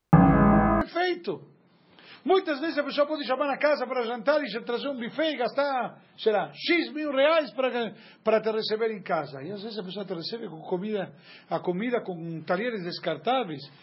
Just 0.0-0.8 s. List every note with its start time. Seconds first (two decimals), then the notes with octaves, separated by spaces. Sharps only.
0.13 A1
0.33 G#3
0.52 E3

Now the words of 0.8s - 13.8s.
é feito. Muitas vezes a pessoa pode chamar na casa para jantar e trazer um buffet e gastar, sei lá, X mil reais para, para te receber em casa. E às vezes a pessoa te recebe com comida, a comida com talheres descartáveis,